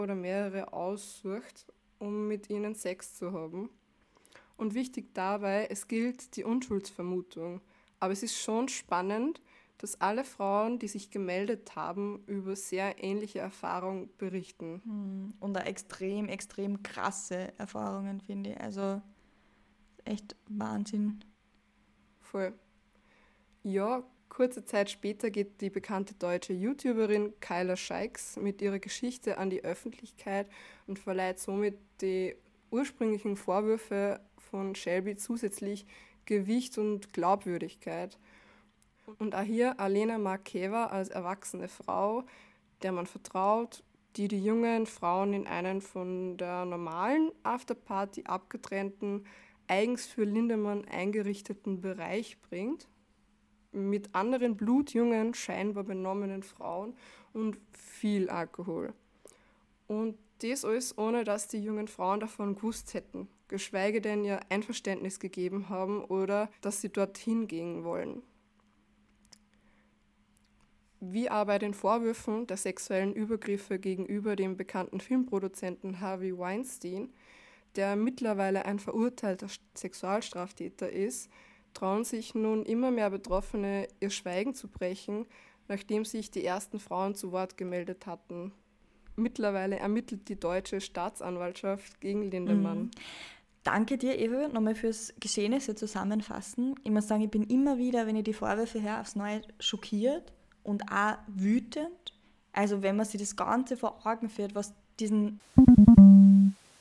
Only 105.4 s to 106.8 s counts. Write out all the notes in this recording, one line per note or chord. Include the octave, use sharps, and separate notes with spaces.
C4
B3
G#3
A#3
G3